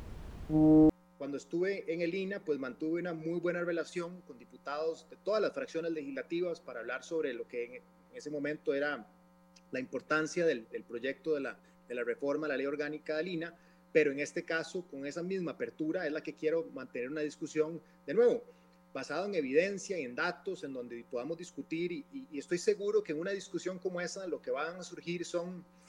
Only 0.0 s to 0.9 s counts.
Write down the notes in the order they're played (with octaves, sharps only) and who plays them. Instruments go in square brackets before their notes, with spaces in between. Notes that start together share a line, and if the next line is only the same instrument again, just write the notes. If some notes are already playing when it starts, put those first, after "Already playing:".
[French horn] D#3